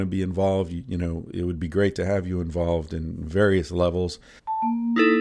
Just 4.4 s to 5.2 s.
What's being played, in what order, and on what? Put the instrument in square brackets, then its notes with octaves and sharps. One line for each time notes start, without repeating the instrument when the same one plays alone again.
[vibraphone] A5
A#3
[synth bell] D#4 E4 A4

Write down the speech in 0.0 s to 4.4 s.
to be involved. You, you know, it would be great to have you involved in various levels.